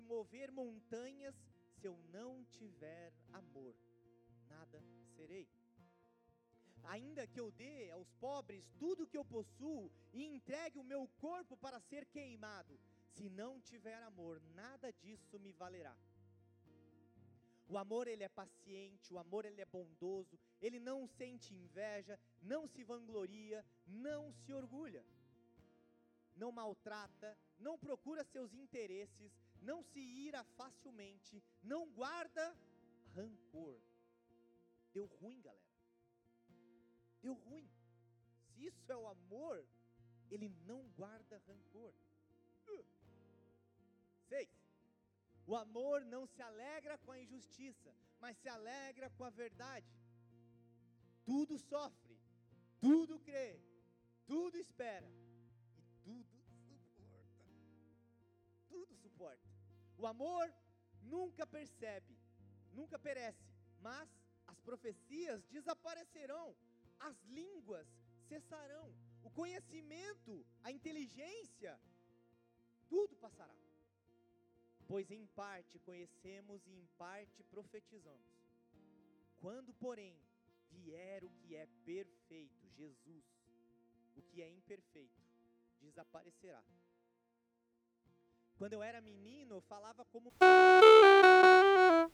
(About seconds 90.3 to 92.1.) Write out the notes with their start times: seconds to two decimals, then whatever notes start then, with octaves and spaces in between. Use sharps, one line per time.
90.42 F#4
90.82 A4
91.02 G4
91.23 F#4
91.43 F#4
91.62 G4
91.76 F#4
91.90 E4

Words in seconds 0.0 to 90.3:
mover montanhas, se eu não tiver amor, nada serei. Ainda que eu dê aos pobres tudo o que eu possuo e entregue o meu corpo para ser queimado, se não tiver amor, nada disso me valerá. O amor ele é paciente, o amor ele é bondoso, ele não sente inveja, não se vangloria, não se orgulha, não maltrata, não procura seus interesses, não se ira facilmente, não guarda rancor. Deu ruim, galera. Deu ruim. Se isso é o amor, ele não guarda rancor. Uh. Seis. O amor não se alegra com a injustiça, mas se alegra com a verdade. Tudo sofre, tudo crê, tudo espera e tudo suporta. Tudo suporta. O amor nunca percebe, nunca perece, mas as profecias desaparecerão, as línguas cessarão, o conhecimento, a inteligência, tudo passará. Pois em parte conhecemos e em parte profetizamos. Quando, porém, vier o que é perfeito, Jesus, o que é imperfeito, desaparecerá. Quando eu era menino, eu falava como